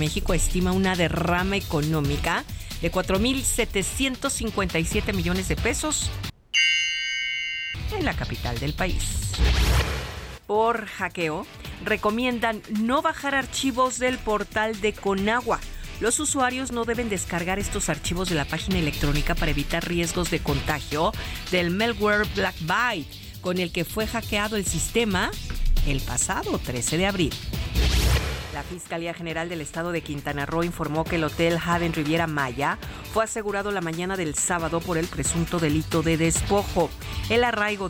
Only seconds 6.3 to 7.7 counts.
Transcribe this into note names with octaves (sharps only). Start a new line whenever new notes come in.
G6 A#6 C7 C#7 F7 F#7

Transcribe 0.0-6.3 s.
México estima una derrama económica de 4.757 millones de pesos